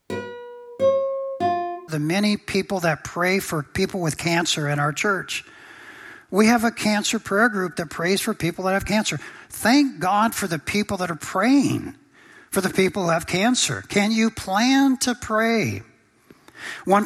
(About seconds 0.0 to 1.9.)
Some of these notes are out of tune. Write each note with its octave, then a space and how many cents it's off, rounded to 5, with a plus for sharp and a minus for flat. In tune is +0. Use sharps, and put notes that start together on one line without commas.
B4 -35
C#5 -40
F4 +5